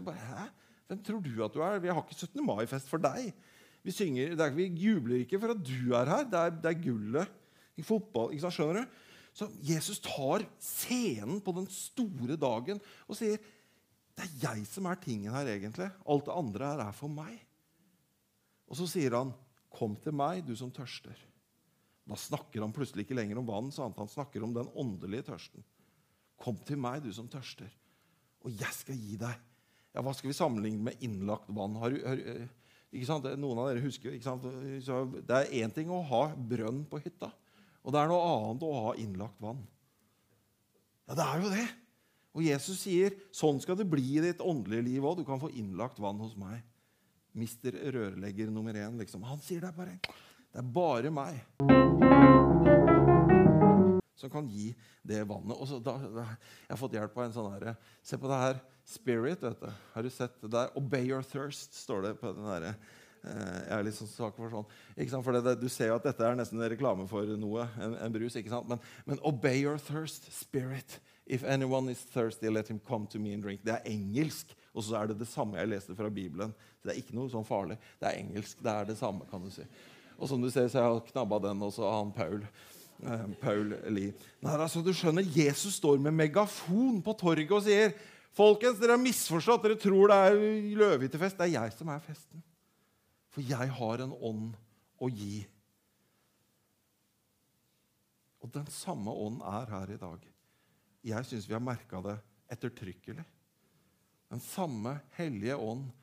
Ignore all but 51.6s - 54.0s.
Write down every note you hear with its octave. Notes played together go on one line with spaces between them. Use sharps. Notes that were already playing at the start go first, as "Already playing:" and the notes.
Already playing: C#3
C#2 C4
E3
C#2 C4
C#4
C#3 C4
C#2
E3
C#2 D4
C#3
E4
C#2
F4
E3
G2 F#4
D#3
G2 G#4
F#3